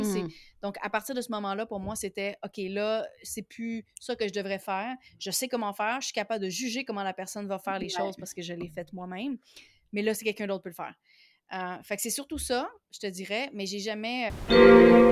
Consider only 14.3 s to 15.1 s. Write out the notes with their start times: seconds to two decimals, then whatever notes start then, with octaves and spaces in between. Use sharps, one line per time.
14.50 F3 A#3 G4 B4